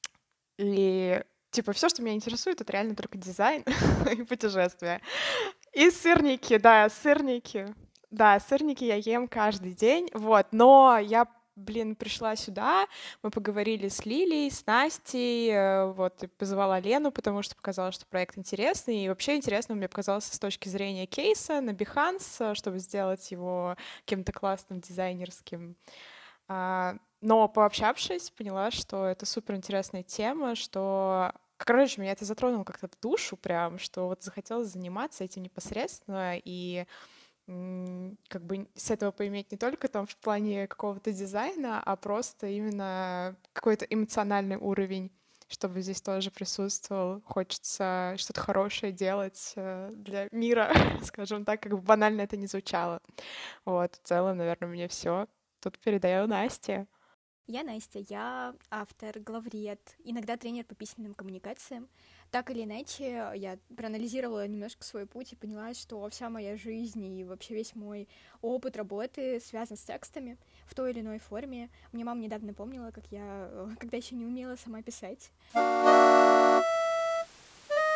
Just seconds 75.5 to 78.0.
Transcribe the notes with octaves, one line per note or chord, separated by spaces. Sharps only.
A#3 D4 F#4 F5
D#5
E5
D5
D#5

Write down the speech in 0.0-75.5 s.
И типа все, что меня интересует, это реально только дизайн и путешествия. И сырники, да, сырники. Да, сырники я ем каждый день, вот, но я блин, пришла сюда, мы поговорили с Лилией, с Настей, э, вот, и позвала Лену, потому что показалось, что проект интересный, и вообще интересно мне показалось с точки зрения кейса на Behance, чтобы сделать его каким-то классным дизайнерским. А, но пообщавшись, поняла, что это супер интересная тема, что Короче, меня это затронуло как-то в душу прям, что вот захотелось заниматься этим непосредственно, и как бы с этого поиметь не только там в плане какого-то дизайна, а просто именно какой-то эмоциональный уровень, чтобы здесь тоже присутствовал. Хочется что-то хорошее делать э, для мира, скажем так, как бы банально это не звучало. Вот, в целом, наверное, мне все. Тут передаю Насте. Я Настя, я автор, главред, иногда тренер по письменным коммуникациям. Так или иначе, я проанализировала немножко свой путь и поняла, что вся моя жизнь и вообще весь мой опыт работы связан с текстами в той или иной форме. Мне мама недавно напомнила, как я, э, когда еще не умела сама писать,